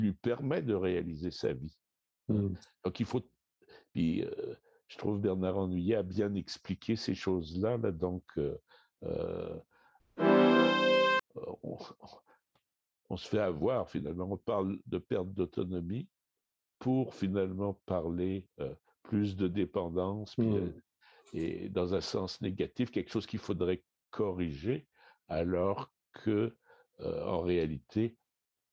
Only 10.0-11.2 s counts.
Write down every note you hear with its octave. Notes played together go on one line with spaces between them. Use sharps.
E3 G3 B3 D4 C5